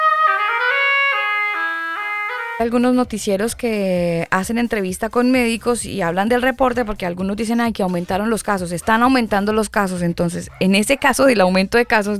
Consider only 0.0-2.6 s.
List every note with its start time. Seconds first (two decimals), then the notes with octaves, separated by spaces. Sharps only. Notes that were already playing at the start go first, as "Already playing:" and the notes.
Already playing: D#5
0.28 G4
0.38 G#4
0.49 A#4
0.59 B4
0.71 C#5
1.13 G#4
1.54 E4
1.96 G#4
2.29 B4
2.38 A#4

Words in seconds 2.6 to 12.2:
algunos noticieros que hacen entrevista con médicos y hablan del reporte porque algunos dicen, ay, que aumentaron los casos, están aumentando los casos. Entonces, en ese caso del aumento de casos,